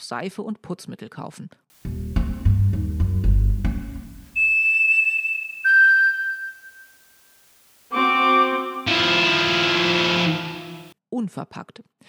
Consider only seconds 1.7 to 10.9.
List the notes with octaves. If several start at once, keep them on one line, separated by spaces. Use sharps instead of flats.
D#1
C4
G2
D#2
F#2
G1
C#4
E7
G6
C4 F#4 D6
F3 E4